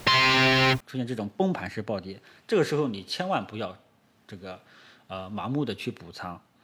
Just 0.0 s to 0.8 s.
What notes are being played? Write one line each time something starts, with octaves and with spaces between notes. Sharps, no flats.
C3 C6